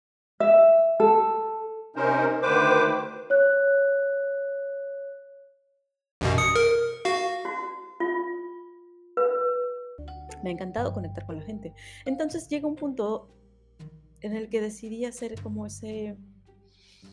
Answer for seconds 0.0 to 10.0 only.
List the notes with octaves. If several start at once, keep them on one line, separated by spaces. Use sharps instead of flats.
E5
A4
C3 C#4 D#4 A#4 C5
D2 D#3 B4 C5 D6
C#5 F#6
A1 F#2 B2
D#6 C#7
A#4
F#4 F5
F#4
F4
B4